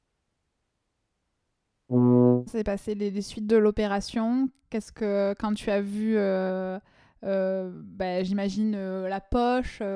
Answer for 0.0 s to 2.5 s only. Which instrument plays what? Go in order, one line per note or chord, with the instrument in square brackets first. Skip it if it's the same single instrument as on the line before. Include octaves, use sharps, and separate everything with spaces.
[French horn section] B2